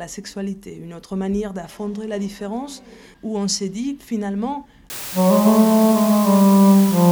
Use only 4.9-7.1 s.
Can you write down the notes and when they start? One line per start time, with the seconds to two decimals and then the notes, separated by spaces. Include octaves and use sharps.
5.15 F#3
5.31 G#3
5.46 A3
5.93 G#3
6.09 G#3
6.25 G3
6.87 F3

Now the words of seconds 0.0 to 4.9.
la sexualité, une autre manière d'affronter la différence, où on s'est dit finalement